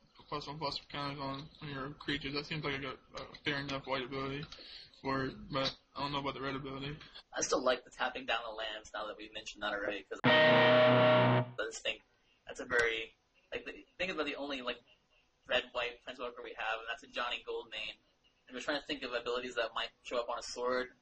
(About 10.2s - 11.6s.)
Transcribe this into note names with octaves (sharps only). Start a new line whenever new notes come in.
B2 A#4 D#5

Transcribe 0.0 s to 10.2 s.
plus one plus counters on, on your creatures. That seems like a, a fair enough white ability for it, but I don't know about the red ability. I still like the tapping down the lands now that we mentioned that already because